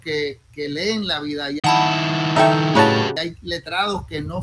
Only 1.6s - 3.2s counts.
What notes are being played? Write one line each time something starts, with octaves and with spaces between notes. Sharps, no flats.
D#3 E4 F#5 A5 B5
D#4 A4 C#5 E5 G5
A2 C#3 F#4 G4 B4 C#5 D#5 A5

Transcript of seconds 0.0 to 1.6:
que, que leen la vida y